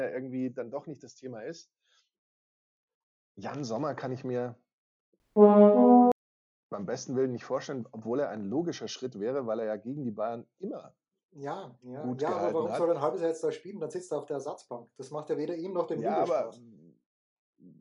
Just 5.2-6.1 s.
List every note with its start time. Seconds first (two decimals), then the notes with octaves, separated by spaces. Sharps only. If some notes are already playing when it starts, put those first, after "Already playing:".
5.37 G#3
5.74 B3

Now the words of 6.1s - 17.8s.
beim besten Willen nicht vorstellen, obwohl er ein logischer Schritt wäre, weil er ja gegen die Bayern immer ja, ja, gut ja aber warum hat. soll er ein halbes Jahr jetzt da spielen? Dann sitzt er auf der Ersatzbank. Das macht ja weder ihm noch dem ja, aber,